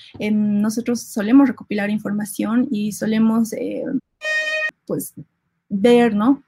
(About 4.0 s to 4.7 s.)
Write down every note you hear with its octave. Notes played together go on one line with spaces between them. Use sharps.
D#5